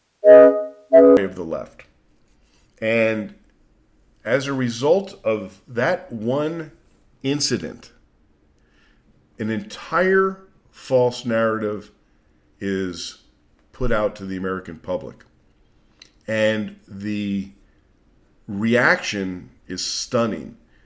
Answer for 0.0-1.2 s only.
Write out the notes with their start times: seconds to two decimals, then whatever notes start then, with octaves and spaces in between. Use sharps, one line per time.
0.23 C#4 G#4 B4 D#5
0.91 C#4 G#4 B4 E5